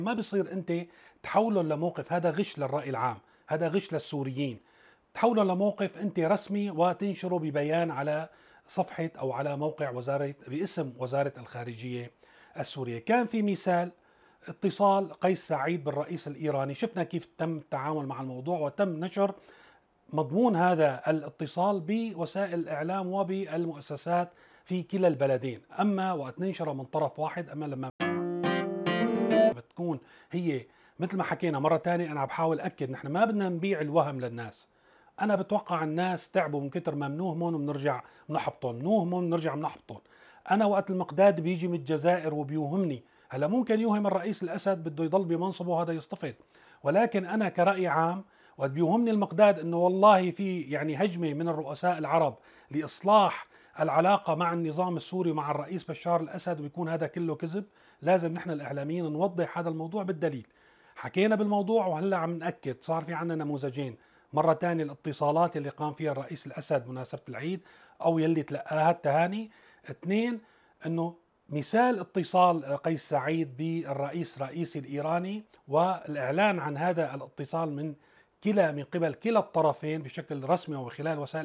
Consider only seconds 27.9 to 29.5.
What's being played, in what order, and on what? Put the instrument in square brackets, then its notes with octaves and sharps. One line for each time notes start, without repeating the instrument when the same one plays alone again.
[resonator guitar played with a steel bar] G2 [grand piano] F3
[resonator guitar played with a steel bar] F3 C4 [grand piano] G3
[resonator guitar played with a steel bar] F3 [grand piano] A3
[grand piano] A#3
A3
G3
[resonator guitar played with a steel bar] A3 E4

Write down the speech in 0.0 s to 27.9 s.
ما بصير أنت تحوله لموقف. هذا غش للرأي العام هذا غش للسوريين. تحوله لموقف أنت رسمي وتنشره ببيان على صفحة أو على موقع وزاره باسم وزارة الخارجية السورية. كان في مثال اتصال قيس سعيد بالرئيس الإيراني. شفنا كيف تم التعامل مع الموضوع وتم نشر مضمون هذا الاتصال بوسائل الاعلام وبالمؤسسات في كلا البلدين. أما وقت ننشره من طرف واحد أما لما